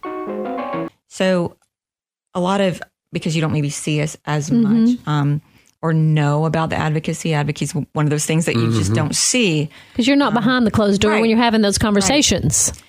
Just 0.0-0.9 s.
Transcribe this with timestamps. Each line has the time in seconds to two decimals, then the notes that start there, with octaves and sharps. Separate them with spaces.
0.03 D#4 F#4 C#6
0.27 G#3 F#4 C5
0.45 B3 C4 F5
0.58 C#5 D5 G5 G#5 C6 C#6
0.73 E3 B3 C#4 A#4 C#5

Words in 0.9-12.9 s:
So a lot of because you don't maybe see us as much um, or know about the advocacy. Advocacy is one of those things that you just don't see. Because you're not behind the closed door right. when you're having those conversations.